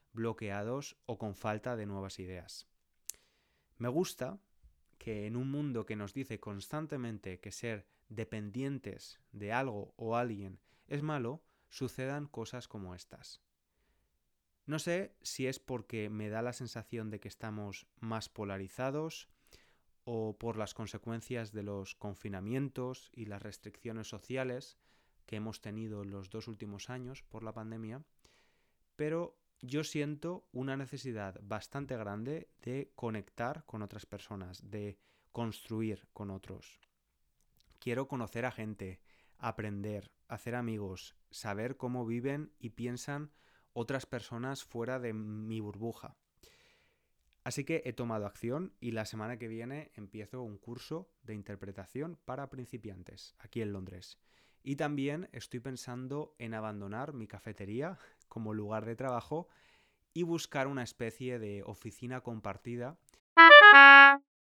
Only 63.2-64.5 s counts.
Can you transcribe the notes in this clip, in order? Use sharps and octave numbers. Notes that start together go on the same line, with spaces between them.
E4
D5
G#4
C#4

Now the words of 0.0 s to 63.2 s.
bloqueados o con falta de nuevas ideas. Me gusta que en un mundo que nos dice constantemente que ser dependientes de algo o alguien es malo, sucedan cosas como estas. No sé si es porque me da la sensación de que estamos más polarizados o por las consecuencias de los confinamientos y las restricciones sociales que hemos tenido en los dos últimos años por la pandemia, pero yo siento una necesidad bastante grande de conectar con otras personas, de construir con otros. Quiero conocer a gente, aprender, hacer amigos, saber cómo viven y piensan otras personas fuera de mi burbuja. Así que he tomado acción y la semana que viene empiezo un curso de interpretación para principiantes aquí en Londres. Y también estoy pensando en abandonar mi cafetería como lugar de trabajo y buscar una especie de oficina compartida